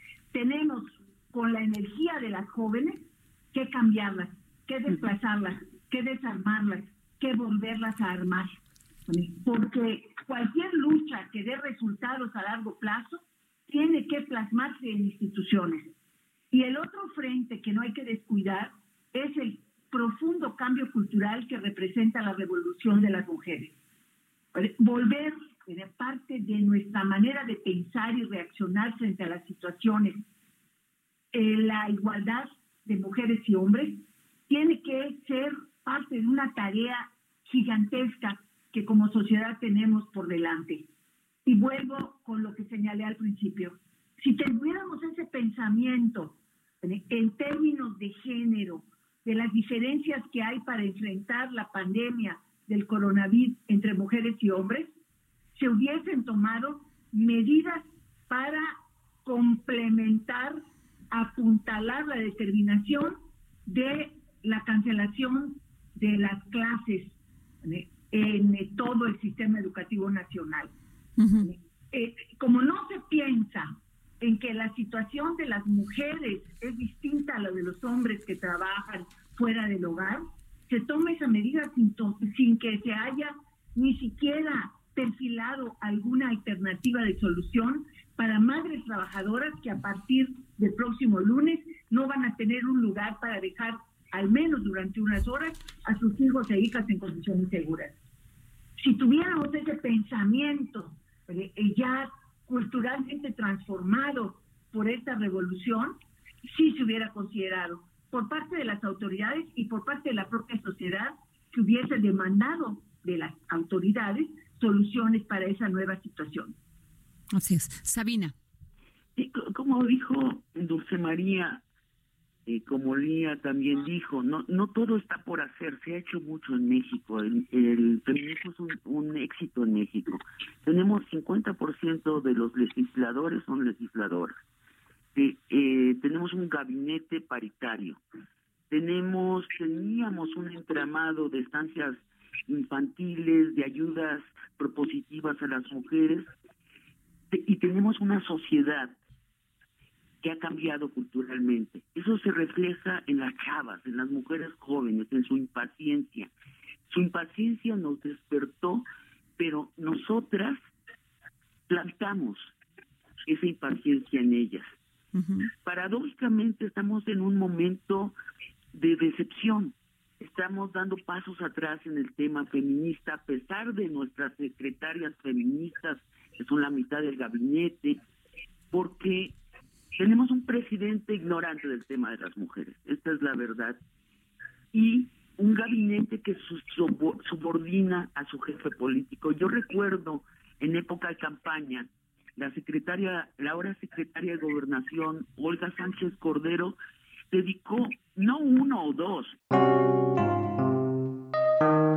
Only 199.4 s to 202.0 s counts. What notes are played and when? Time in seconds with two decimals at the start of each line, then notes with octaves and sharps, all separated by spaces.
199.51 C3 G3 C#4 F#4
200.17 G#2 F4
200.58 C3
201.34 D#5
201.61 D#3